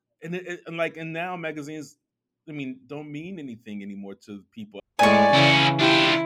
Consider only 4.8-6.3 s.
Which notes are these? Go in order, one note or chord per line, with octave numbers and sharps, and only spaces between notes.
A2 G#3 D5 G#5 C#6
C#3 E3 C#4 E4
D4 E4 F4 G4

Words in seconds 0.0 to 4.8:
and, it- and like and now magazines, I mean, don't mean anything anymore to people.